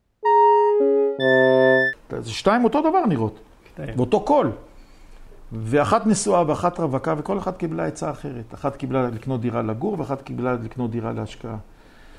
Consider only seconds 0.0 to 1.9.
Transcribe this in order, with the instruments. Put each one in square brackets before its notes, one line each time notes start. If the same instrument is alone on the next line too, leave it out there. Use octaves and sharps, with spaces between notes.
[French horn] G#4 [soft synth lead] A#5
[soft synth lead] C#4
[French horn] C3 [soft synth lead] A6